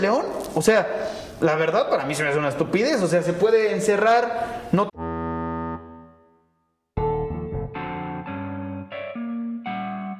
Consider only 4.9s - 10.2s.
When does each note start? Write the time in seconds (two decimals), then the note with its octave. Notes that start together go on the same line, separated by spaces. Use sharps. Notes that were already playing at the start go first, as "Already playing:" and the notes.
4.95 E2
6.97 D#1 D3 D#3 A4
7.30 D#2 F3
7.52 F#1 A2 C3
7.75 F2 D3 C4 F#4 A5
8.26 G2 C#4 A5
8.92 C#5 D5 E5
9.15 A#3
9.66 G3 E5 F#5